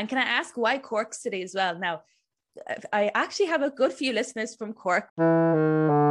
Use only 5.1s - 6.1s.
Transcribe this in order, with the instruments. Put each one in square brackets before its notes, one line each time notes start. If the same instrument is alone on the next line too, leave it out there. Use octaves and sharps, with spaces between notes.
[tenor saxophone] E3
D#3
D3